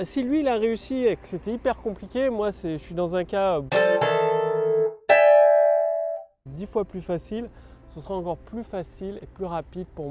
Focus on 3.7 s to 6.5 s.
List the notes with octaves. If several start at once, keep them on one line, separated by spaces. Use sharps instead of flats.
F3 G3 A4
D#3 E3 A4
D5 E5 G5 G#5